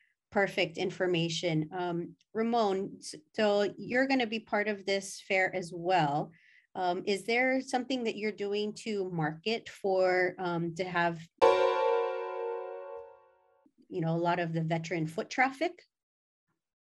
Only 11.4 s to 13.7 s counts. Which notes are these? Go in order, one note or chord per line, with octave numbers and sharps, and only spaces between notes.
F#4 A#4 C5 C#5 A5 B5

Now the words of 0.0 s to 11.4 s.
perfect information. Um ramon so you're going to be part of this fair as well. Um is there something that you're doing to market for um to have